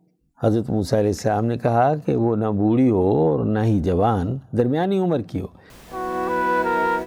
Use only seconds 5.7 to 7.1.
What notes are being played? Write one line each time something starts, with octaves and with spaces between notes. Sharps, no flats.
F#3 B3 E4 F#4
B4
A#4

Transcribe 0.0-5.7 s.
حضرت موسیٰ علیہ السلام نے کہا کہ وہ نہ بوڑھی ہو اور نہ ہی جوان، درمیانی عمر کی ہو۔